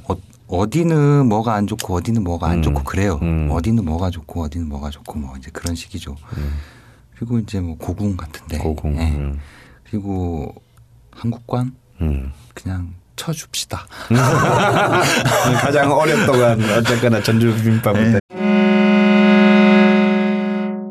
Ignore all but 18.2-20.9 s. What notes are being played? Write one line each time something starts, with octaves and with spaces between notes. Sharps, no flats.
F#3 G#3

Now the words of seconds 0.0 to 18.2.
어, 어디는 뭐가 안 좋고 어디는 뭐가 안 음. 좋고 그래요. 음. 어디는 뭐가 좋고 어디는 뭐가 좋고 뭐 이제 그런 식이죠. 그리고 이제 뭐 고궁 같은데. 고궁. 예. 음. 그리고 한국관 음. 그냥 쳐줍시다. 가장 오랫동안 어쨌거나 전주 비빔밥을 네.